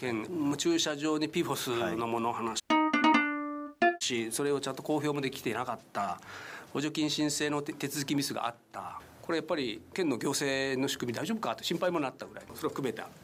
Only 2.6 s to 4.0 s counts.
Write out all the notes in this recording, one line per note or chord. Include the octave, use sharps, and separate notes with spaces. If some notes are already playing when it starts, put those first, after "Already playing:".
D#4
D4
D#4
D4
F4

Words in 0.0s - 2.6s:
県駐車場にピフォスのものを話。